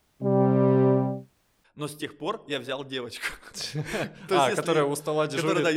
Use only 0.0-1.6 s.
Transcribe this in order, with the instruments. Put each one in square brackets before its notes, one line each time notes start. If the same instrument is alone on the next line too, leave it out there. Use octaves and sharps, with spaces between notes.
[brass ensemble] C3 G3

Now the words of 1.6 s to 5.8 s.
Но с тех пор я взял девочку. А, которая у стола Которая, да, дежурит.